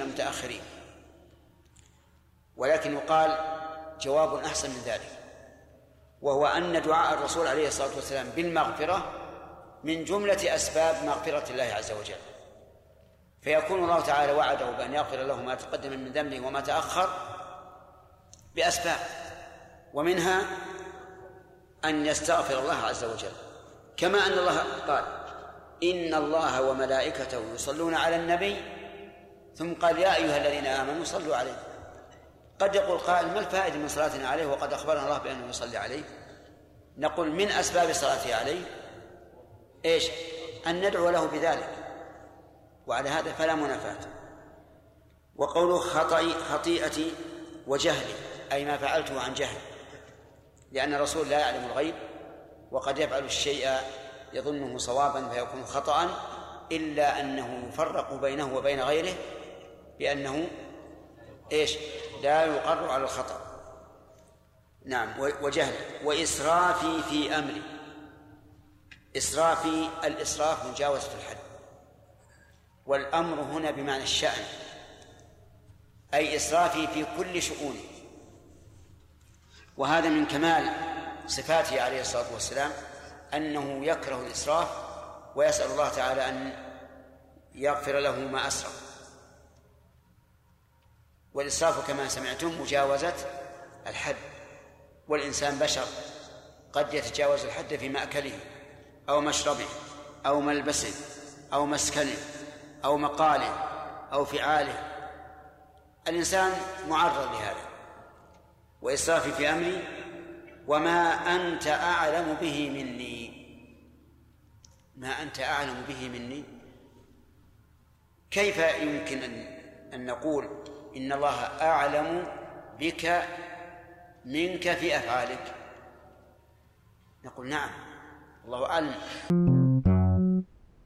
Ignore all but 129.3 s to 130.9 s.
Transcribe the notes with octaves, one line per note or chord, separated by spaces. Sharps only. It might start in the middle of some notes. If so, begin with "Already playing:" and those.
Already playing: F3
C3
F#2 F#3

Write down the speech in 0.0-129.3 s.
المتأخرين. ولكن يقال جواب أحسن من ذلك وهو أن دعاء الرسول عليه الصلاة والسلام بالمغفرة من جملة أسباب مغفرة الله عز وجل. فيكون الله تعالى وعده بأن يغفر له ما تقدم من ذنبه وما تأخر بأسباب ومنها أن يستغفر الله عز وجل. كما أن الله قال إن الله وملائكته يصلون على النبي ثم قال يا أيها الذين آمنوا صلوا عليه. قد يقول قائل ما الفائدة من صلاتنا عليه وقد أخبرنا الله بأنه يصلي عليه؟ نقول من أسباب صلاته عليه؟ إيش؟ أن ندعو له بذلك. وعلى هذا فلا منافاة. وقوله خطئي خطيئتي وجهلي أي ما فعلته عن جهل. لأن الرسول لا يعلم الغيب وقد يفعل الشيء يظنه صوابا فيكون خطأ إلا أنه يفرق بينه وبين غيره بأنه إيش؟ لا يقر على الخطأ. نعم وجهل وإسرافي في أمري. إسرافي الإسراف مجاوزة الحد. والأمر هنا بمعنى الشأن. أي إسرافي في كل شؤونه وهذا من كمال صفاته عليه الصلاة والسلام أنه يكره الإسراف ويسأل الله تعالى أن يغفر له ما أسرف. والإسراف كما سمعتم مجاوزة الحد والإنسان بشر قد يتجاوز الحد في مأكله أو مشربه أو ملبسه أو مسكنه أو مقاله أو فعاله. الإنسان معرض لهذا وإسرافي في أمري وما أنت أعلم به مني. ما أنت أعلم به مني؟ كيف يمكن أن أن نقول إن الله أعلم بك منك في أفعالك. نقول نعم. الله أعلم.